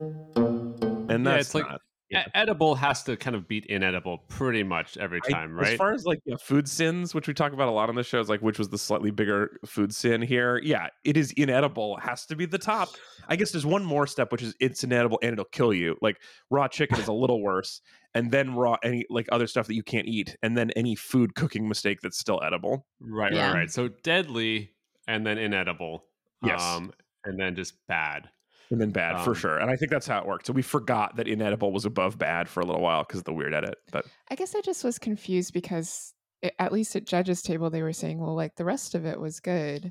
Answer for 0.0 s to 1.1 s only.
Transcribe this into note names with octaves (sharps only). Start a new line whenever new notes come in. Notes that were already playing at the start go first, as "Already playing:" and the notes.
Already playing: D#3
A#2
A2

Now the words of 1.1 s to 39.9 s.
And Yeah, that's it's like- not. E- Edible has to kind of beat inedible pretty much every I- right? As far as like yeah, food sins, which we talk about a lot on the shows, like which was the slightly bigger food sin here. Yeah, it is inedible. Has to be the top. I guess there's one more step, which is it's inedible and it'll kill you. Like raw chicken is a little worse, and then raw any like other stuff that you can't eat, and then any food cooking mistake that's still edible. right, Yeah. right, right. So deadly and then inedible. Yes. Um, and then just bad. And then bad for Um, sure. And I think that's how it worked. So we forgot that inedible was above bad for a little while because of the weird edit. But I guess I just was confused because it, at least at judges table they were saying, well, like the rest of it was good.